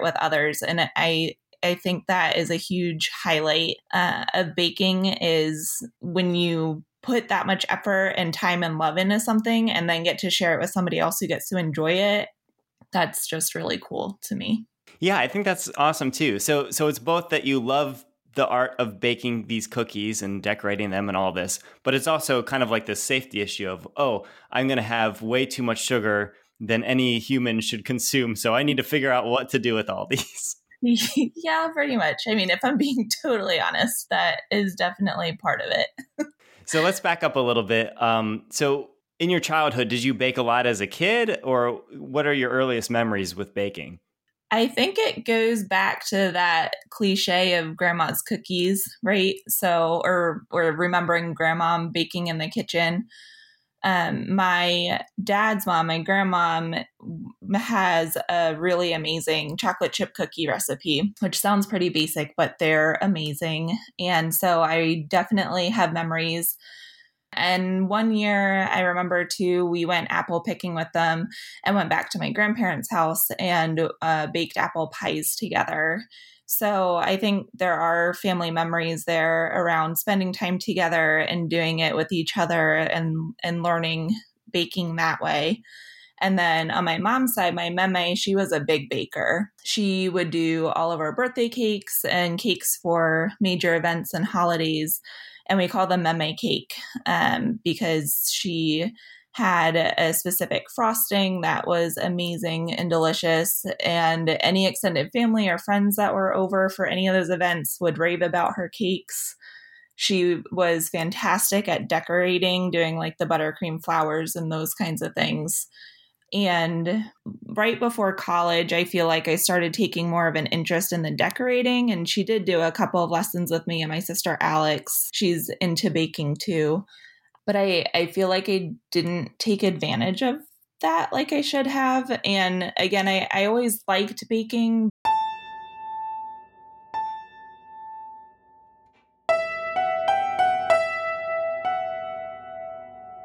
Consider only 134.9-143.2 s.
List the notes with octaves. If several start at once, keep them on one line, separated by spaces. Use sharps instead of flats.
A5
A5
E5
F#5
G5
F#5
E5
F#5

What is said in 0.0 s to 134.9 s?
with others, and I I think that is a huge highlight uh, of baking is when you put that much effort and time and love into something and then get to share it with somebody else who gets to enjoy it that's just really cool to me. Yeah, I think that's awesome too. So so it's both that you love the art of baking these cookies and decorating them and all this, but it's also kind of like this safety issue of, oh, I'm going to have way too much sugar than any human should consume, so I need to figure out what to do with all these. yeah, pretty much. I mean, if I'm being totally honest, that is definitely part of it. so let's back up a little bit. Um, so in your childhood, did you bake a lot as a kid, or what are your earliest memories with baking? I think it goes back to that cliche of grandma's cookies, right? So, or or remembering grandma baking in the kitchen. Um, my dad's mom, my grandma, has a really amazing chocolate chip cookie recipe, which sounds pretty basic, but they're amazing. And so I definitely have memories and one year, I remember too, we went apple picking with them and went back to my grandparents' house and uh, baked apple pies together. So I think there are family memories there around spending time together and doing it with each other and and learning baking that way. And then on my mom's side, my meme, she was a big baker. She would do all of our birthday cakes and cakes for major events and holidays and we call them meme cake um, because she had a specific frosting that was amazing and delicious. And any extended family or friends that were over for any of those events would rave about her cakes. She was fantastic at decorating, doing like the buttercream flowers and those kinds of things. And right before college, I feel like I started taking more of an interest in the decorating. And she did do a couple of lessons with me and my sister Alex. She's into baking too. But I, I feel like I didn't take advantage of that like I should have. And again, I, I always liked baking,